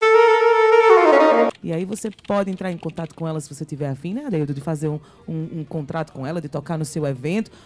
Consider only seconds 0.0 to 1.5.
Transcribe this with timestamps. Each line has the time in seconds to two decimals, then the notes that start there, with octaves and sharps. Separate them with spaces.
0.02 A4
0.15 A#4
0.28 A4
0.41 A#4
0.53 A4
0.72 A#4
0.80 A4
0.90 F#4
0.98 F4
1.05 D#4
1.12 C#4
1.20 D#4
1.32 A#3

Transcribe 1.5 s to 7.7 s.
E aí você pode entrar em contato com ela se você tiver afim, né, Adeildo, de fazer um, um, um, contrato com ela, de tocar no seu evento,